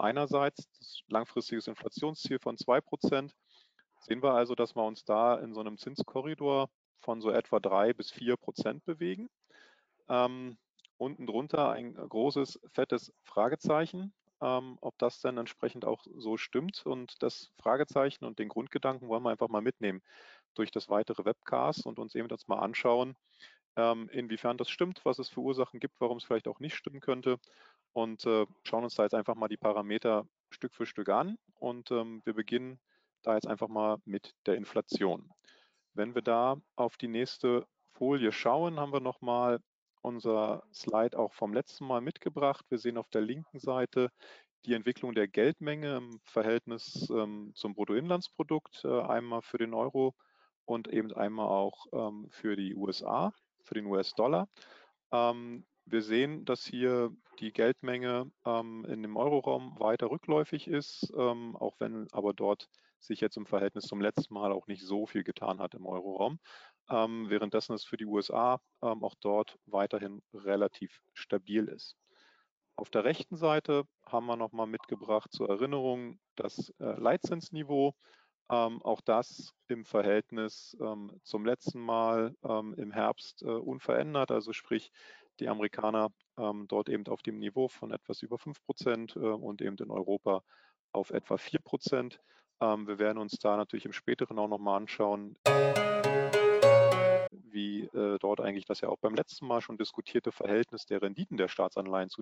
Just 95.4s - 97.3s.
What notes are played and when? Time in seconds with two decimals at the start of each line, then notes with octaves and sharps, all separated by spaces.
95.46 C#3 D#5
95.76 G#3
96.04 C#3
96.33 G#3
96.62 A#2 C#5
96.92 F#3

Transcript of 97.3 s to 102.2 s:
wie äh, dort eigentlich das ja auch beim letzten Mal schon diskutierte Verhältnis der Renditen der Staatsanleihen zu